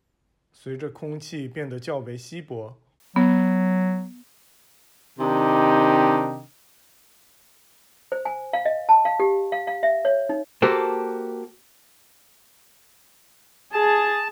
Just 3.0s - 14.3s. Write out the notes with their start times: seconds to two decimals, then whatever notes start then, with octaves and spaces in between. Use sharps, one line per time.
3.16 F#3 B3
5.19 C3 D#3 D4 D#4 G4
8.12 C5
8.25 G#5
8.53 F5
8.65 D#5
8.89 A5
9.05 F5
9.20 G4
9.52 F5
9.67 F5
9.83 E5
10.05 C#5
10.29 D#4
10.62 A#3 F#4 G4 A4 C5
13.73 G#4 A5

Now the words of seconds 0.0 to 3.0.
随着空气变得较为稀薄，